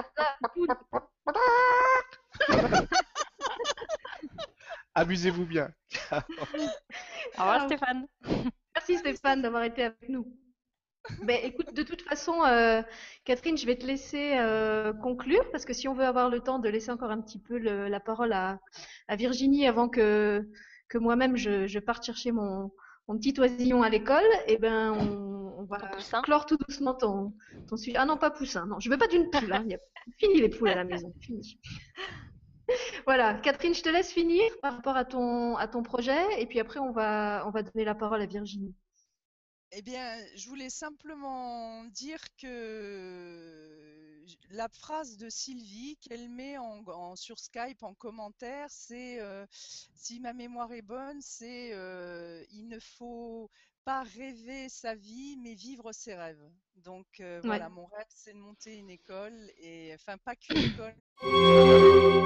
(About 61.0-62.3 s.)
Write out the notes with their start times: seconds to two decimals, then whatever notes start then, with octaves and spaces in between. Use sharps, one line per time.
61.24 F2 G4 C5 C#6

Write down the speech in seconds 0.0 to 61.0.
poule. Amusez-vous bien. Au revoir, Stéphane. Merci, Stéphane, d'avoir été avec nous. Ben, écoute, de toute façon, euh, Catherine, je vais te laisser euh, conclure parce que si on veut avoir le temps de laisser encore un petit peu le, la parole à, à, Virginie avant que, que moi-même je, je parte chercher mon, mon petit oisillon à l'école, et eh ben on, on va clore tout doucement ton, ton sujet. Ah non, pas poussin, non, je veux pas d'une poule. Hein. Y a... Fini les poules à la maison, fini. voilà, Catherine, je te laisse finir par rapport à ton à ton projet, et puis après on va on va donner la parole à Virginie. Eh bien, je voulais simplement dire que la phrase de Sylvie qu'elle met sur Skype en commentaire, c'est euh, si ma mémoire est bonne, c'est euh, il ne faut pas rêver sa vie, mais vivre ses rêves. Donc euh, voilà, mon rêve, c'est de monter une école, et enfin pas qu'une école,